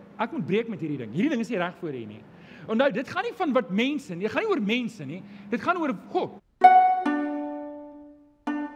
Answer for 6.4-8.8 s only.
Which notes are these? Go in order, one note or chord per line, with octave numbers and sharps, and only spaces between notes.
F#4 F#5
D4
D4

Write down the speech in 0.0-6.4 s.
ek moet breek met hierdie ding. Hierdie ding is nie reg voor U nie. Onthou, dit gaan nie van wat mense nie, dit gaan nie oor mense nie. Dit gaan oor God.